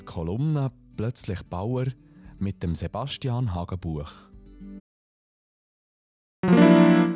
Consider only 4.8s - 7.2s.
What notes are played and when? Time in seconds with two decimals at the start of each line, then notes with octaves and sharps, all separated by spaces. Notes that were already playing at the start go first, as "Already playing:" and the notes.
6.43 F#3
6.48 F3
6.53 A#3
6.57 D4
6.62 E4